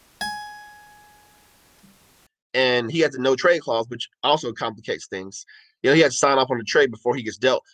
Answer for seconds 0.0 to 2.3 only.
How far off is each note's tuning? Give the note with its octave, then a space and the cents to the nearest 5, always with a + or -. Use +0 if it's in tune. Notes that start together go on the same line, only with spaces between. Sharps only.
G#5 +10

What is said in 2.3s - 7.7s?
and he has a no trade clause, which also complicates things. You know, he had to sign off on the trade before he gets dealt.